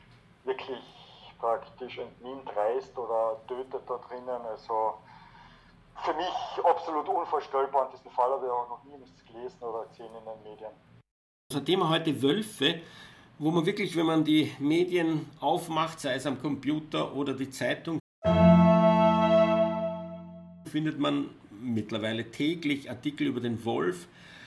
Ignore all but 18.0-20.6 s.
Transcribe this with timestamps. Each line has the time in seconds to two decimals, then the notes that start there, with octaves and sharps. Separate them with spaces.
18.25 F2 F3 A3 E4 E5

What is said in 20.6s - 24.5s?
findet man mittlerweile täglich Artikel über den Wolf